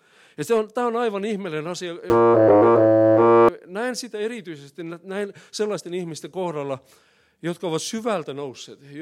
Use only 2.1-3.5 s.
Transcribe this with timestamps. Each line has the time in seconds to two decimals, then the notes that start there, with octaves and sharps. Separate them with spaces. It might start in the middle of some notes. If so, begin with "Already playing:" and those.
Already playing: A#2
2.35 A2
2.48 G#2
2.62 A#2
2.75 A2
3.17 A#2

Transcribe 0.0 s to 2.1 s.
Ja se on, tämä on aivan ihmeellinen asia.